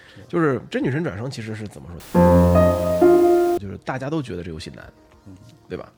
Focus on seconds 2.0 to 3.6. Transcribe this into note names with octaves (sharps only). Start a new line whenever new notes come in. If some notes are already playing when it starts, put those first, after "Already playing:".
F2
D#5
F4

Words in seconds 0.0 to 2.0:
就是真女神转生其实是怎么说？